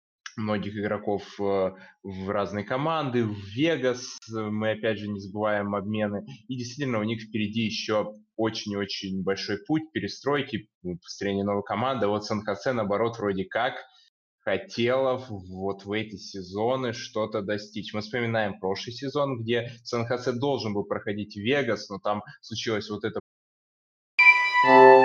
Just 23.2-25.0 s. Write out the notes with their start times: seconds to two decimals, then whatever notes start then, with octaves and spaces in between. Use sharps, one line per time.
24.19 B5 D7
24.65 C3 A5